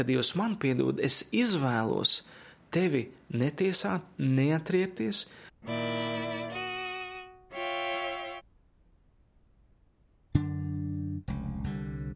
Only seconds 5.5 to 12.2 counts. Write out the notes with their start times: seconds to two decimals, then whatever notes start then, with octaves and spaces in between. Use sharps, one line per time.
5.64 A#2 D#3 E4 D5
6.50 F#4 D#6
7.53 F4 C#5 E5 F5 G5
10.34 F#2 D3 D4
11.28 F1 C#2
11.64 C2 D3 G3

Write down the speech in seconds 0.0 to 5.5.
Dievs man piedod, es izvēlos tevi netiesāt, neatriepties,